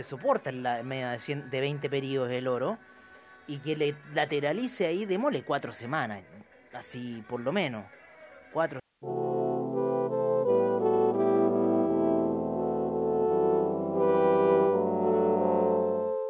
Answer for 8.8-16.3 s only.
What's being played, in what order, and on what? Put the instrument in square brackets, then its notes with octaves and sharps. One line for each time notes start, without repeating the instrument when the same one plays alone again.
[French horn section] C3 E3 A3 C4 F#4 A4
G4 B4
A4 C5
A2 G3 B3 G4 B4
F#4 A4
E4 G4
E4 G4
E2 B2 A3 C4
F#4 A4
F#4 A4
F#2 E3 G3 C4
G4 B4
G2 F#3 A3
F#4 A4
A4 C5